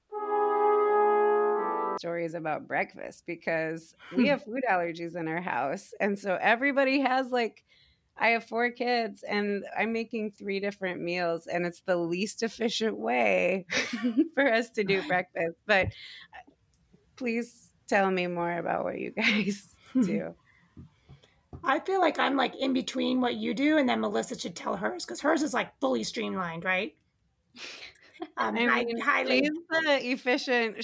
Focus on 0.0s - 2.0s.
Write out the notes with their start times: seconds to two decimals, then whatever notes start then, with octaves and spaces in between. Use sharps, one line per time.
0.13 C4 E4 G4 G#4
0.84 A3 D4 F4
1.54 G3 B3 E4 G4 A4